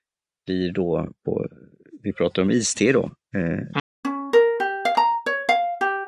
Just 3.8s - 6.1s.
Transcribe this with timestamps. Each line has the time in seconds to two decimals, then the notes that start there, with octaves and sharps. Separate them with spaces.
4.05 C#4
4.33 A#4
4.60 G4
4.85 F5
4.97 A#5
5.26 C#5
5.49 F5
5.81 G4